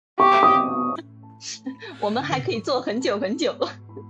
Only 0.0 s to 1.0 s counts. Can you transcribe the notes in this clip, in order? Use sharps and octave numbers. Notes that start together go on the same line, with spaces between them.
G4 C#6
D#6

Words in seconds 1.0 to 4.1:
我们还可以坐很久很久。